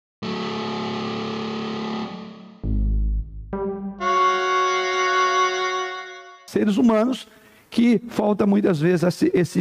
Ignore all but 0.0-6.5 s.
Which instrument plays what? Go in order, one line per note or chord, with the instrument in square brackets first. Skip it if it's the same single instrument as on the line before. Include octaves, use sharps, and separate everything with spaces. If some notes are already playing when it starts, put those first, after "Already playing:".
[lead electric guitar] F#3 A3
[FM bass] G#1
G3
[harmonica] F#4 C#5 F5